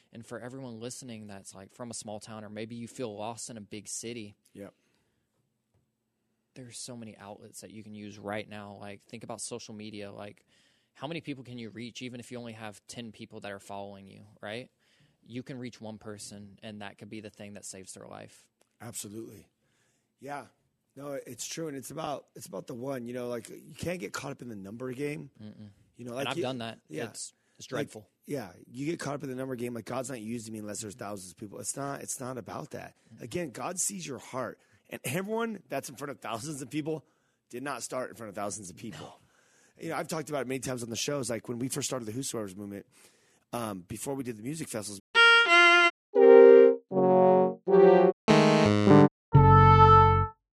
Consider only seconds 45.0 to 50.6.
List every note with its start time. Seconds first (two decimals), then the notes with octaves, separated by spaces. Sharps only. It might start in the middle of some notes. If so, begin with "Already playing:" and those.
45.15 A#4
45.48 F4
46.16 C4 G4 A#4
46.92 C#3 F#3 A#3
47.68 F3 F#3 G4
48.28 D#3 G#3 A3
48.65 G#2
48.87 D3 G3
49.35 F#1 C#3 A4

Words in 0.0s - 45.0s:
And for everyone listening that's like from a small town, or maybe you feel lost in a big city, Yep. there's so many outlets that you can use right now. Like, think about social media. Like, how many people can you reach, even if you only have 10 people that are following you, right? You can reach one person, and that could be the thing that saves their life. Absolutely. Yeah. No, it's true, and it's about it's about the one. You know, like you can't get caught up in the number game. You know, like And I've you- done that. Yeah, It's, it's Like, dreadful. yeah, you get caught up in the number game. Like God's not using me unless there's thousands of people. It's not. It's not about that. Again, God sees your heart, and everyone that's in front of thousands of people did not start in front of thousands of people. You know, I've talked about it many times on the shows. Like when we first started the Whosoever's movement, um, before we did the music festivals,